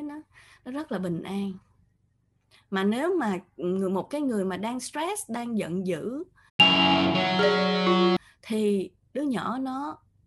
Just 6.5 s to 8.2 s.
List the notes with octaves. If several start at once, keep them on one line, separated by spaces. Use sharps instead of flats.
F#2 E4 G#5 F7
F#3
G#4 D5
F4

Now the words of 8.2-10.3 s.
thì đứa nhỏ nó